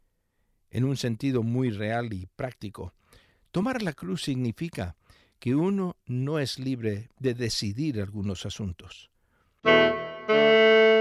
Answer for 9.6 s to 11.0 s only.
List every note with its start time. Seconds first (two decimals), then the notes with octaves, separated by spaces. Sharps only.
9.65 E2 B2 A3
10.27 D3 A3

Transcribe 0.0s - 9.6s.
En un sentido muy real y práctico, tomar la cruz significa que uno no es libre de decidir algunos asuntos.